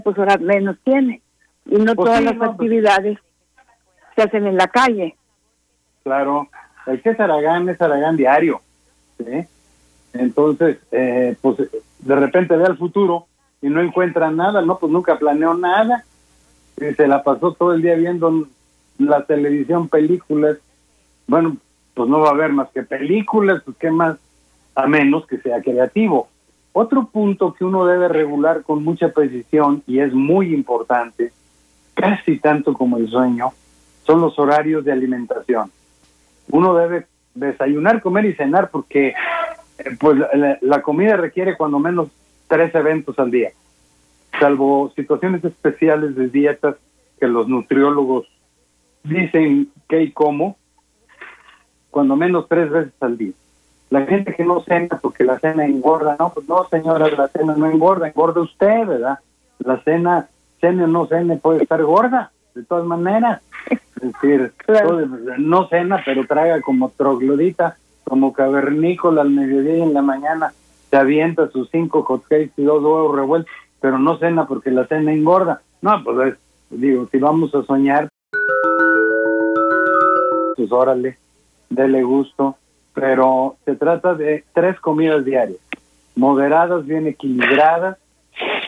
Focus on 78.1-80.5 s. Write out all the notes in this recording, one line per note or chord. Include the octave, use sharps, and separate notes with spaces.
G#4 F#6
C5 E6
E4 E6
E4 F#6
A4
C#5
E4
E4
C#5 E6
F#4 F#6
C#5 E6
D#6
F#4 E6
C5
E4